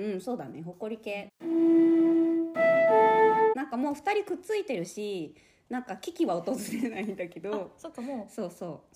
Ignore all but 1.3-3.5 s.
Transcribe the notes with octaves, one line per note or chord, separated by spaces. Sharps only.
E4
E5
A4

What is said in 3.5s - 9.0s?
なんかもう2人くっついてるし なんか危機は訪れないんだけあどそっかもそうそう。